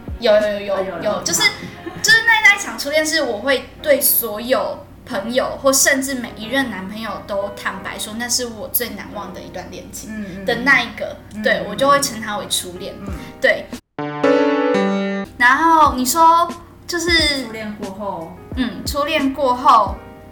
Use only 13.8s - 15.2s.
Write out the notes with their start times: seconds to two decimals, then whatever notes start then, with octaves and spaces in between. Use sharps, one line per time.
13.98 D3
14.23 C#4 D4 A4 B4
14.74 G3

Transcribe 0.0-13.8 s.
有有有有有有，就是就是那那一场初恋，是我会对所有朋友或甚至每一任男朋友都坦白说，那是我最难忘的一段恋情的那一个，对我就会称它为初恋。嗯，对。